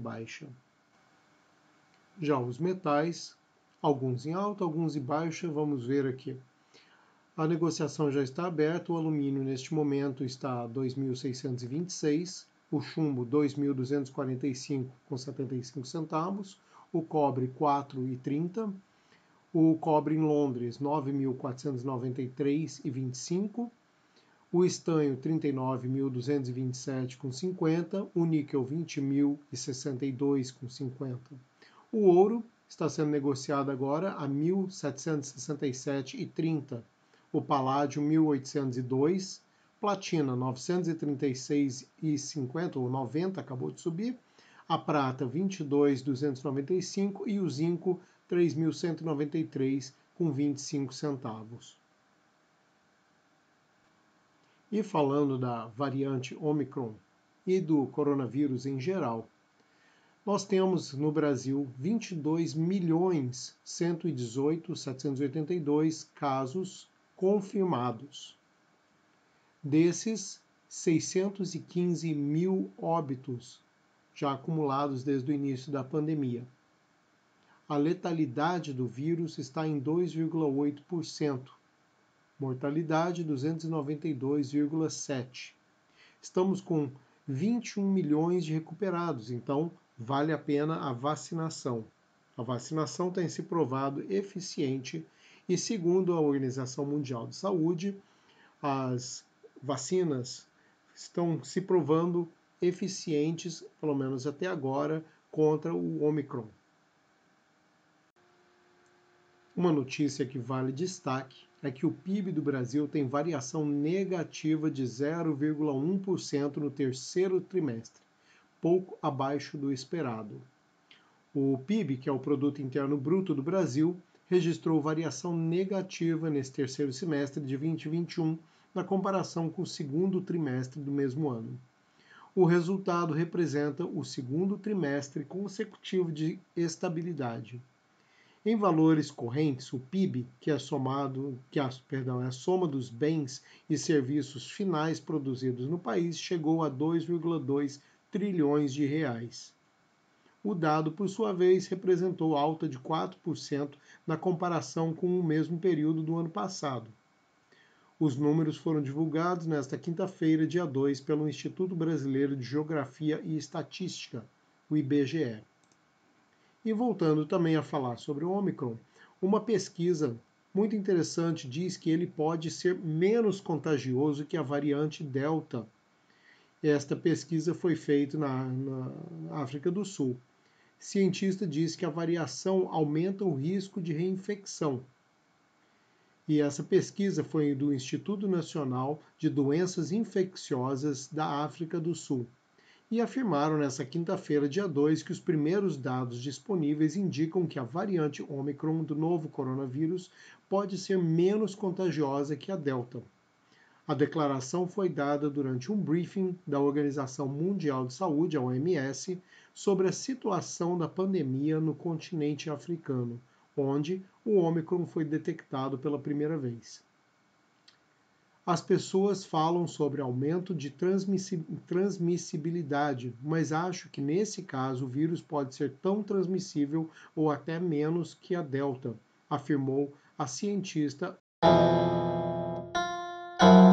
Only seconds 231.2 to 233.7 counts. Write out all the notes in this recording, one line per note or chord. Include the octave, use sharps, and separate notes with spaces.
F2 B2 E3
F4
F#2 F3 E4 F4 F#5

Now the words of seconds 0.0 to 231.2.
baixa. Já os metais alguns em alta, alguns em baixa, vamos ver aqui. A negociação já está aberta, o alumínio neste momento está a 2.626, o chumbo 2.245 com 75 centavos, o cobre 4,30, o cobre em Londres 9.493,25, o estanho 39.227 com 50, o níquel 20.062 com 50. O ouro está sendo negociado agora a 1.767,30. O paládio 1.802, platina 936,50 ou 90 acabou de subir, a prata 22,295 e o zinco 3.193 com 25 centavos. E falando da variante Omicron e do coronavírus em geral, nós temos no Brasil 22 milhões 118 782 casos confirmados. Desses, 615 mil óbitos já acumulados desde o início da pandemia. A letalidade do vírus está em 2,8%, mortalidade 292,7%. Estamos com 21 milhões de recuperados, então vale a pena a vacinação. A vacinação tem se provado eficiente e, segundo a Organização Mundial de Saúde, as vacinas estão se provando eficientes, pelo menos até agora, contra o Omicron. Uma notícia que vale destaque é que o PIB do Brasil tem variação negativa de 0,1% no terceiro trimestre pouco abaixo do esperado. O PIB, que é o Produto Interno Bruto do Brasil, registrou variação negativa nesse terceiro semestre de 2021 na comparação com o segundo trimestre do mesmo ano. O resultado representa o segundo trimestre consecutivo de estabilidade. Em valores correntes, o PIB, que é somado, que é, perdão, é a soma dos bens e serviços finais produzidos no país, chegou a 2,2 trilhões de reais. O dado, por sua vez, representou alta de 4% na comparação com o mesmo período do ano passado. Os números foram divulgados nesta quinta-feira, dia 2, pelo Instituto Brasileiro de Geografia e Estatística, o IBGE. E voltando também a falar sobre o Omicron, uma pesquisa muito interessante diz que ele pode ser menos contagioso que a variante Delta esta pesquisa foi feita na, na África do Sul. Cientista diz que a variação aumenta o risco de reinfecção. E essa pesquisa foi do Instituto Nacional de Doenças Infecciosas da África do Sul. E afirmaram nessa quinta-feira, dia 2, que os primeiros dados disponíveis indicam que a variante Omicron do novo coronavírus pode ser menos contagiosa que a Delta. A declaração foi dada durante um briefing da Organização Mundial de Saúde, a OMS, sobre a situação da pandemia no continente africano, onde o Ômicron foi detectado pela primeira vez. As pessoas falam sobre aumento de transmissibilidade, mas acho que nesse caso o vírus pode ser tão transmissível ou até menos que a Delta, afirmou a cientista